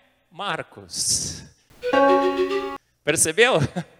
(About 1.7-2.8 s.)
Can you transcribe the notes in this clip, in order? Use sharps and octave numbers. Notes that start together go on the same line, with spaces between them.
B4
C#4 C5 C#5
F#4
F#4
F#4
G4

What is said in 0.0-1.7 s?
Marcos.